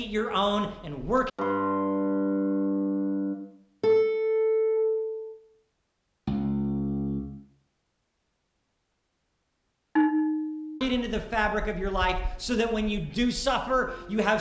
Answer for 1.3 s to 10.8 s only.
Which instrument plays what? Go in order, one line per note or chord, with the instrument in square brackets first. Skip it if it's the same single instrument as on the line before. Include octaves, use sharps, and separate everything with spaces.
[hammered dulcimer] G2 C6
[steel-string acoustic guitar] A4
[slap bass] C#2
[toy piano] D#4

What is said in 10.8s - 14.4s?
it into the fabric of your life so that when you do suffer, you have